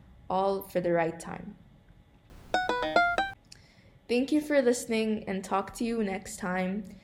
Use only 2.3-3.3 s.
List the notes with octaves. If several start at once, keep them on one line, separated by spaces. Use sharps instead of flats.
F#5
B4
D#3
F5
G5